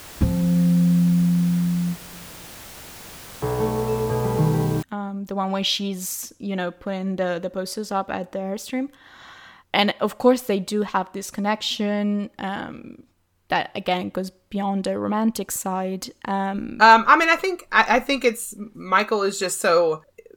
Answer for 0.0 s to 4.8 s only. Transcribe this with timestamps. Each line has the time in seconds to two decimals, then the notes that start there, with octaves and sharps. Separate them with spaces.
0.21 F3 C4
3.42 B1
3.59 A3
3.88 E7
4.10 B2
4.24 G3
4.38 D#3
4.54 G4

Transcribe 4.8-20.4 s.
Um, the one where she's, you know, putting the, the posters up at the airstream. And of course they do have this connection um, that again goes beyond the romantic side. Um, Um, I mean, I think I, I think it's Michael is just so.